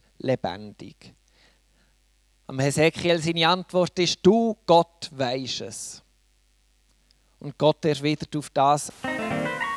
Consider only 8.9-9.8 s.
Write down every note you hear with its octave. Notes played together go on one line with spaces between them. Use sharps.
C4 D#4
A3 F4
D#3 G3 A#3 C4
B4 C5
A#5 B5 C#6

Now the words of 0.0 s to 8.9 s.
lebendig? Am Hesekiel seine Antwort ist, du Gott weisst es. Und Gott erwidert auf das